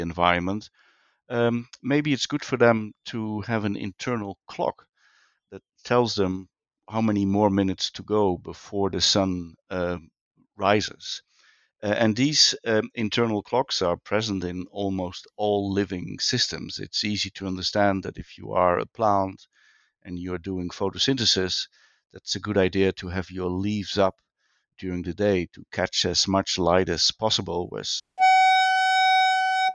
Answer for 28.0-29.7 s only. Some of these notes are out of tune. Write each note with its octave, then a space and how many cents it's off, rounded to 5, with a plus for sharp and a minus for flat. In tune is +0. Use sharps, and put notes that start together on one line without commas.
F#5 +35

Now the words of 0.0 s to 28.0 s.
environment, um, maybe it's good for them to have an internal clock that tells them how many more minutes to go before the sun uh, rises. Uh, and these um, internal clocks are present in almost all living systems. It's easy to understand that if you are a plant and you're doing photosynthesis, that's a good idea to have your leaves up during the day to catch as much light as possible.